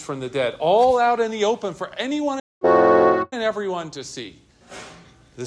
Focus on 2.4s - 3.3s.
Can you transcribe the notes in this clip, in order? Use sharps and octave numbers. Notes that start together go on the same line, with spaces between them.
F2 A2 F#4